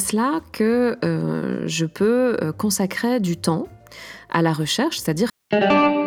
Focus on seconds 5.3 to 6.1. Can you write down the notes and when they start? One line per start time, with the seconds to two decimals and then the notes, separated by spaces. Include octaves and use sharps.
5.53 G#3
5.61 G3
5.70 D4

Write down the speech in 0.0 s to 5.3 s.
cela que je peux consacrer du temps à la recherche, c'est-à-dire